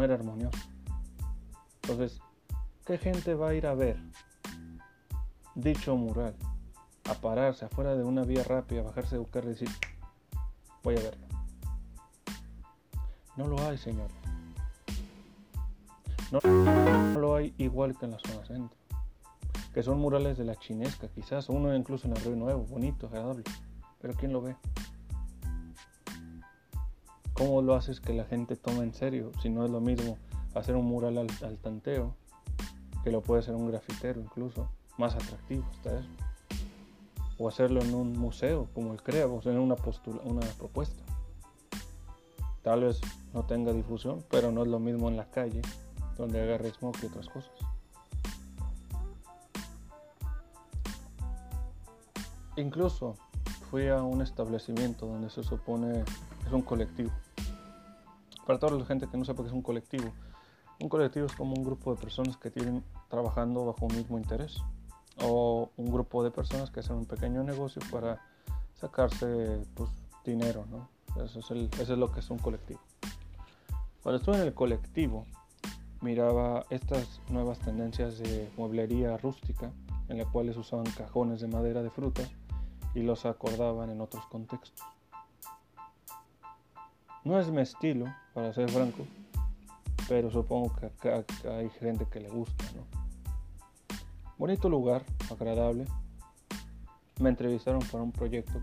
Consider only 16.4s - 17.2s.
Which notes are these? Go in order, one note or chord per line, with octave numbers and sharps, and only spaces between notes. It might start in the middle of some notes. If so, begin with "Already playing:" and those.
F#2 F#4
D#4 G#4
F#4
G#3 B4
A#4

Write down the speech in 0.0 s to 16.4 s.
era armoniosa. Entonces, ¿qué gente va a ir a ver dicho mural? A pararse afuera de una vía rápida, bajarse de un carro y decir, voy a verlo. No lo hay, señor. No